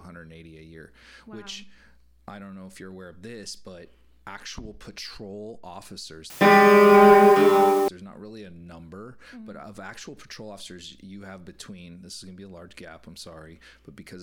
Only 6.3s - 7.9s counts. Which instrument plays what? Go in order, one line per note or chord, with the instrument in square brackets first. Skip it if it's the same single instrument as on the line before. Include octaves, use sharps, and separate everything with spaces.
[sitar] G3 [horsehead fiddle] G#3
[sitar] G2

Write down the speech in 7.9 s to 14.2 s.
there's not really a number mm-hmm. but of actual patrol officers you have between this is going to be a large gap i'm sorry but because